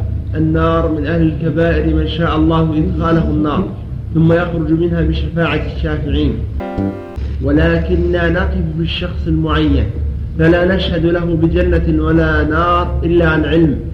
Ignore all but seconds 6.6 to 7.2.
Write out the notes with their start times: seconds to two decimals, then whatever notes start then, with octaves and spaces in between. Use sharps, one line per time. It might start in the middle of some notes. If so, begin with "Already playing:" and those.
Already playing: G3 C4 F4
6.78 G2